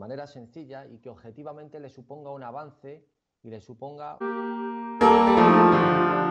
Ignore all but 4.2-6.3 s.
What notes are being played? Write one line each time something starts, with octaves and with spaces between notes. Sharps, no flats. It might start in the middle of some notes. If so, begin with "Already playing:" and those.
Already playing: A#3 G4
G3 A#3 A4
G3
F3 A3 A4
D#4
F4
D3 F3 G4
F4
D4